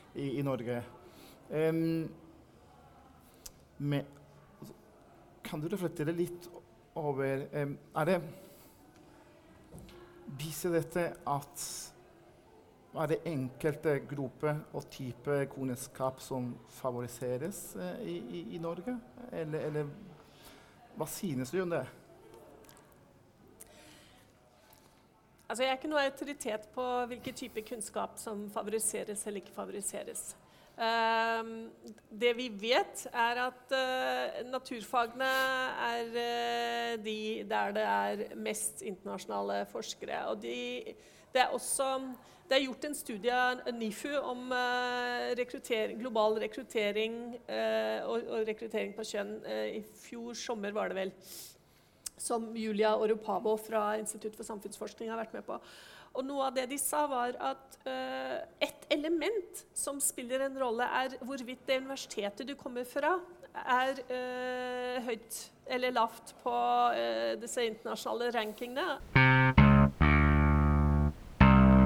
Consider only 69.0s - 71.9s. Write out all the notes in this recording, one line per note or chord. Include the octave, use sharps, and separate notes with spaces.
C3
C#2
D2
C2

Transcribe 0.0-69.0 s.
i, i Norge. Um, med, kan du reflektere litt over Er det Viser dette at er det enkelte grupper og type kunnskap som favoriseres eh, i, i, i Norge? Eller, eller hva synes du om det? Altså, jeg er ikke noe autoritet på hvilken type kunnskap som favoriseres eller ikke favoriseres. Ehm, det vi vet, er at uh, naturfagene er uh, de der det er mest internasjonale forskere. Og de, det er også det er gjort en studie av NIFU om eh, rekruttering, global rekruttering eh, og, rekruttering på kjønn eh, i fjor sommer, var det vel. som Julia Oropavo fra Institutt for samfunnsforskning har vært med på. Og noe av det de sa, var at uh, et element som spiller en rolle, er hvorvidt det universitetet du kommer fra, er høyt eller lavt på disse internasjonale rankingene.